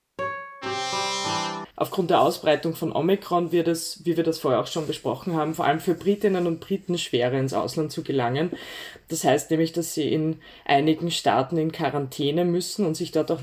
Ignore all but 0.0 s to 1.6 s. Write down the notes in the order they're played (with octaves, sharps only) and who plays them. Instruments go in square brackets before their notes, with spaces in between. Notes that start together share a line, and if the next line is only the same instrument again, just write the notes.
[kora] C#5
[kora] C3 G4 [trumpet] C4
[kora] G3
E3 D4